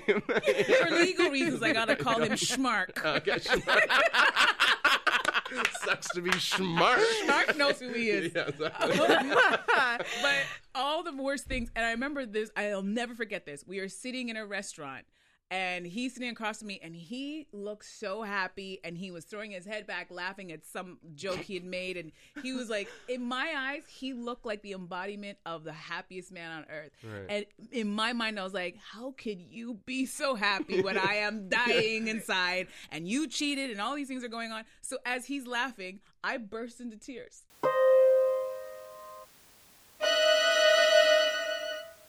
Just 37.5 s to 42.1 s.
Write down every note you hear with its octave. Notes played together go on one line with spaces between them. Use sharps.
C5 D#5
D#5 E5 F#6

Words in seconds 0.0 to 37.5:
For legal reasons, I gotta call him Schmark. okay, Sucks to be smart. Schmark knows who he is. Yeah, so- but all the worst things and i remember this i'll never forget this we are sitting in a restaurant and he's sitting across from me and he looked so happy and he was throwing his head back laughing at some joke he had made and he was like in my eyes he looked like the embodiment of the happiest man on earth. Right. and in my mind i was like how could you be so happy when i am dying inside and you cheated and all these things are going on? So as he's laughing i burst into tears.